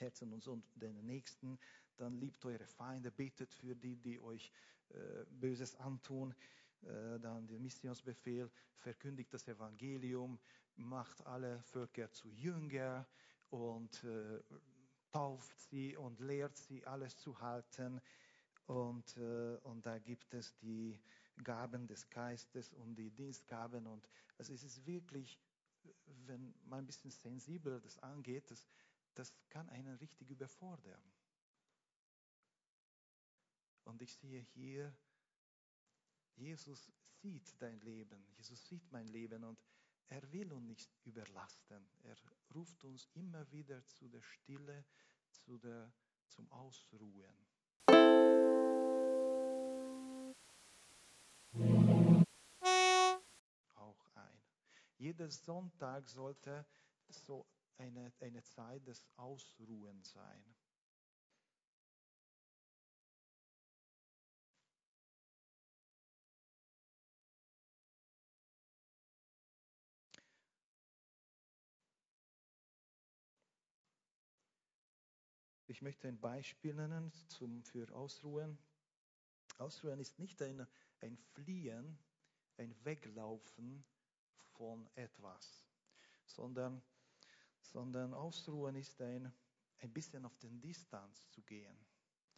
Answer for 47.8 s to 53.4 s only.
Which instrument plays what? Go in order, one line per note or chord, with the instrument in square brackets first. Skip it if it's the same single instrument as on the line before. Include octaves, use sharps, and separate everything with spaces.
[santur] C4 [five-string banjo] E4 A4
[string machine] A#2 E3 F3 G#3
[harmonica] F#4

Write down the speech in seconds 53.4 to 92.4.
auch ein. Jeder Sonntag sollte so eine, eine Zeit des Ausruhens sein. Ich möchte ein Beispiel nennen zum, für Ausruhen. Ausruhen ist nicht ein, ein Fliehen, ein Weglaufen von etwas, sondern, sondern Ausruhen ist ein, ein bisschen auf den Distanz zu gehen.